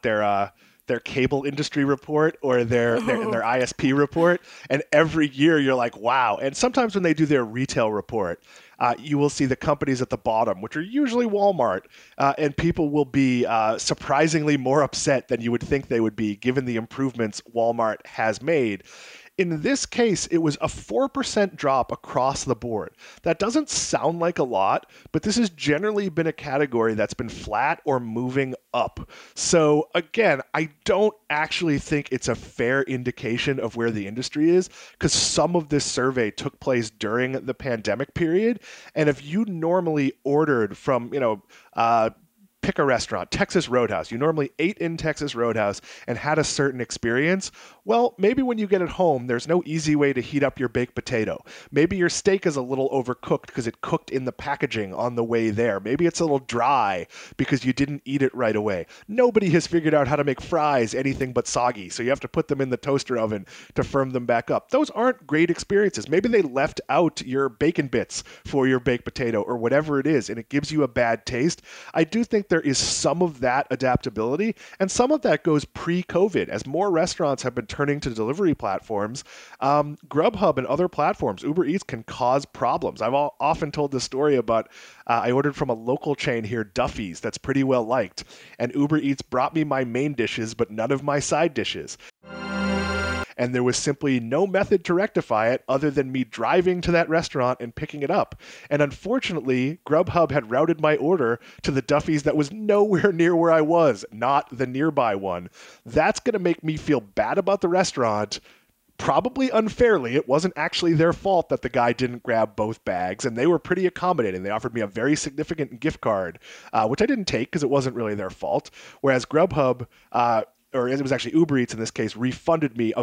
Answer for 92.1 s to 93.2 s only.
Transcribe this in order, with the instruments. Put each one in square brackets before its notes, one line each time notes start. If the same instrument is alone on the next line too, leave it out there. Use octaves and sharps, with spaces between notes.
[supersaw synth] E2 G3 C5 F6